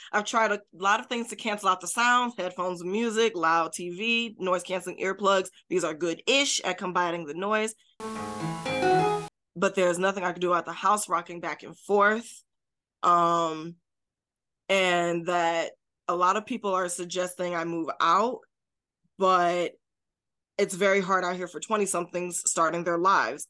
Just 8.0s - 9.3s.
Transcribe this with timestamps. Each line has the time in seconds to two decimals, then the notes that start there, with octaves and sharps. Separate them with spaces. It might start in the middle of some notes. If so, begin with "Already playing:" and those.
Already playing: A3
8.15 G#2
8.40 E3
8.65 G#2 C4
8.82 F#4
8.91 E3
8.99 G#4